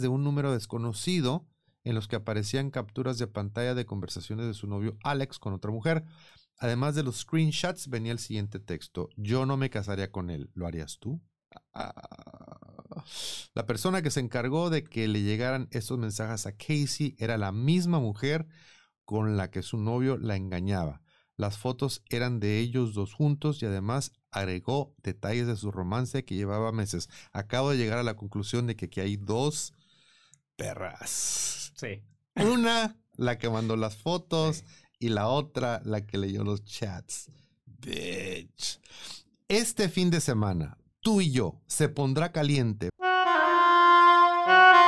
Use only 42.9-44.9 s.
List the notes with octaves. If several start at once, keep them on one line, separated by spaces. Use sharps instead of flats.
F#4
F4
D#4
F4
F#4
F4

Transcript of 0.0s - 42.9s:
de un número desconocido en los que aparecían capturas de pantalla de conversaciones de su novio Alex con otra mujer. Además de los screenshots venía el siguiente texto. Yo no me casaría con él. ¿Lo harías tú? Ah. La persona que se encargó de que le llegaran estos mensajes a Casey era la misma mujer con la que su novio la engañaba. Las fotos eran de ellos dos juntos y además agregó detalles de su romance que llevaba meses. Acabo de llegar a la conclusión de que aquí hay dos perras. Sí. Una, la que mandó las fotos, y la otra, la que leyó los chats. Bitch. Este fin de semana, tú y yo, se pondrá caliente,